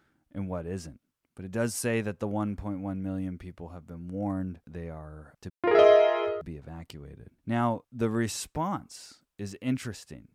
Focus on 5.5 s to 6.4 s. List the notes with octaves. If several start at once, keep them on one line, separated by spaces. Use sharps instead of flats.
F4 G#4 A#4 D#5 E5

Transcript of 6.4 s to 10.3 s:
be evacuated. Now, the response is interesting.